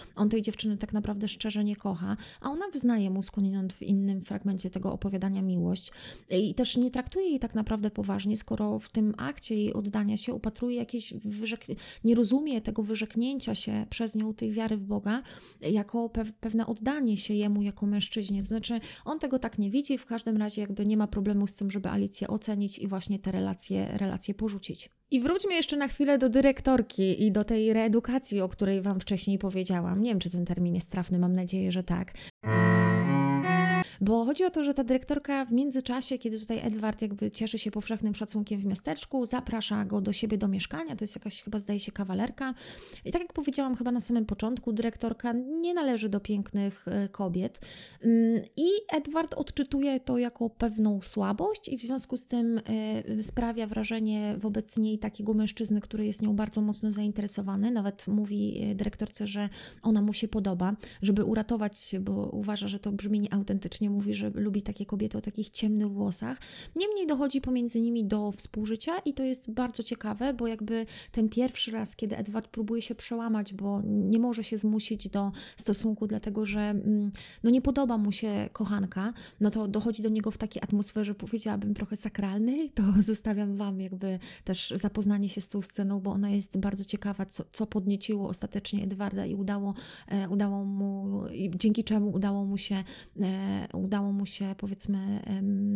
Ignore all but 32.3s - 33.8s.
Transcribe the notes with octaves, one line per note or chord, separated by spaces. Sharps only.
A2 F3
C#3
F3 F#4